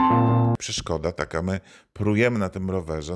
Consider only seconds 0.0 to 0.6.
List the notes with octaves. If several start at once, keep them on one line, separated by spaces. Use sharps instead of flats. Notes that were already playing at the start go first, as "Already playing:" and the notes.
Already playing: C4 A5 C6
A#2
A#2